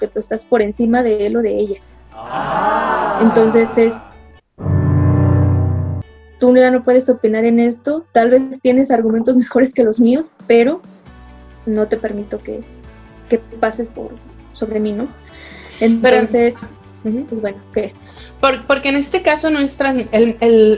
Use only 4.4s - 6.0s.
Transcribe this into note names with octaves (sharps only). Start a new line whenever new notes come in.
F#2 B2 D3 D#3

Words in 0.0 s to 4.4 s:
que tú estás por encima de él o de ella. Ah. Entonces es,